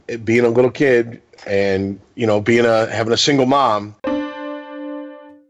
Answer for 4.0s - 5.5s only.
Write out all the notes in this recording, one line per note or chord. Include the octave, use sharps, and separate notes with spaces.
D4 C5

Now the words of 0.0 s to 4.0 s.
it being a little kid and you know being a having a single mom.